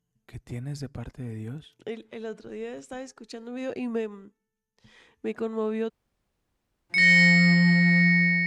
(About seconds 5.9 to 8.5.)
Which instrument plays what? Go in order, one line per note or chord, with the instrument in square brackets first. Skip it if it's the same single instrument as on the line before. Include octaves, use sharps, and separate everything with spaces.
[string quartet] F3 [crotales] A#6 C#7